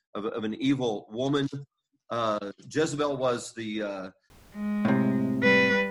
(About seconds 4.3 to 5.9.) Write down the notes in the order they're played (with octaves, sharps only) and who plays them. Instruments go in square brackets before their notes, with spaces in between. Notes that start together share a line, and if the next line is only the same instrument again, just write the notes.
[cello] G#3
[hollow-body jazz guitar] A2 C3
[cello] G3 B4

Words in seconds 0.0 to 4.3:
of, of an evil woman. Uh, Jezebel was the uh,